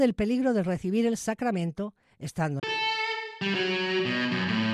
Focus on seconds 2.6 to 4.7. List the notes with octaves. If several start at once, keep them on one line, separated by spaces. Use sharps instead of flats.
A4
G3
F#3
B2
F#2
A2